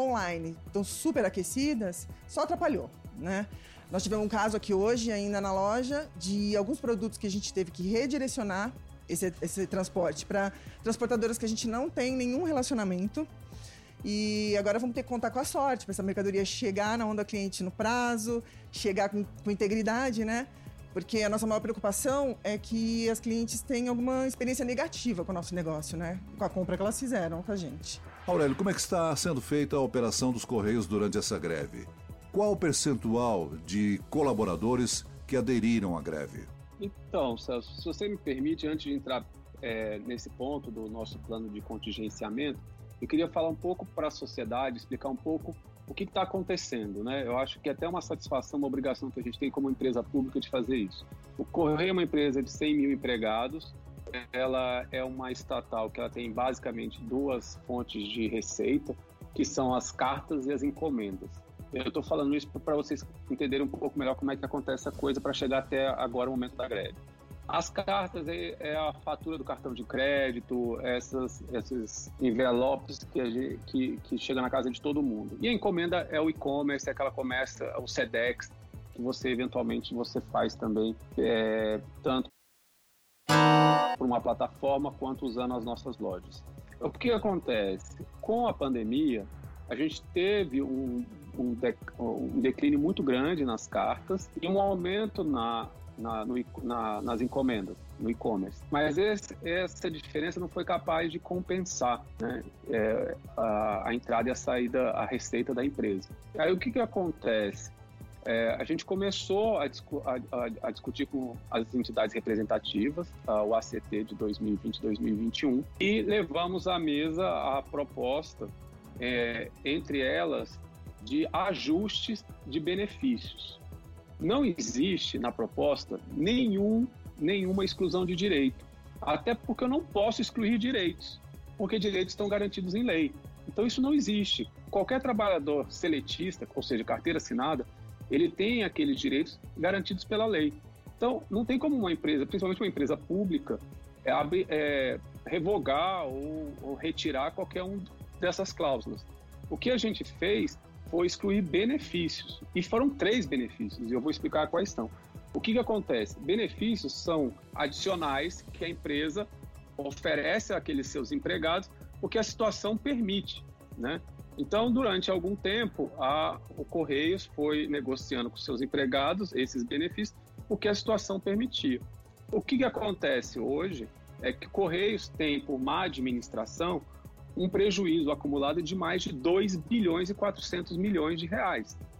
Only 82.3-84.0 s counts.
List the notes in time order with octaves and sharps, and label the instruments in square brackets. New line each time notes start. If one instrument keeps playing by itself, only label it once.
[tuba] D#3 [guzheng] B3 E4 C5 [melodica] D4 [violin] F#5 A#5